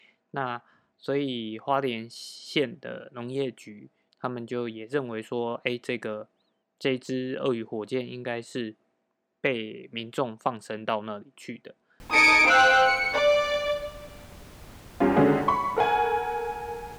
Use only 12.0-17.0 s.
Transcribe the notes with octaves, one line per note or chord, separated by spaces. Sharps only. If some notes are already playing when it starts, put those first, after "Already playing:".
D#4 A5 D#6 G#6 C#7 D7
C5 F5 G5 E6 F#6
C#7
D5
E2 G3 C#4 F4
D3 D#3 G#3 C#4 F#4 G#4
B5 C#6
A4 A#4 F#5 G#5